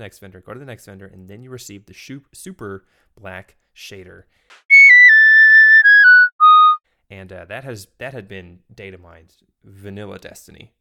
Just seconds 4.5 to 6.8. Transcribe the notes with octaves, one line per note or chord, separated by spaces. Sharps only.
C#7
B6
A6
G#6
F#6
D#6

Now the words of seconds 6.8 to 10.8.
And uh, that has that had been data mined vanilla Destiny.